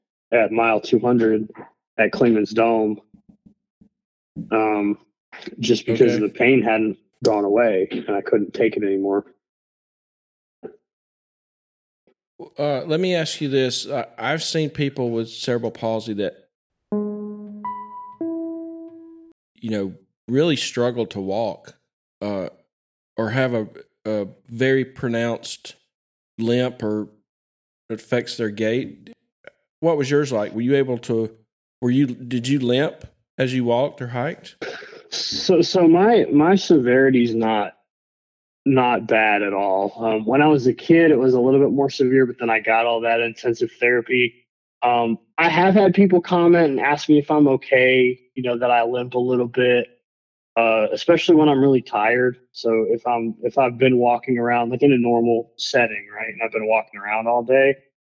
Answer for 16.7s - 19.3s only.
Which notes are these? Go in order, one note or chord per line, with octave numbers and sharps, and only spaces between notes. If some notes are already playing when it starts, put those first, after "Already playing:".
G#3
B5
E4